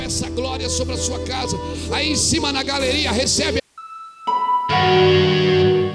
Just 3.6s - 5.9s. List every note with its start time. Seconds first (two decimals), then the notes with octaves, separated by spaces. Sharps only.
3.78 E6
4.27 B5
4.70 G2 D#3 F#4 A#4 F#5 G5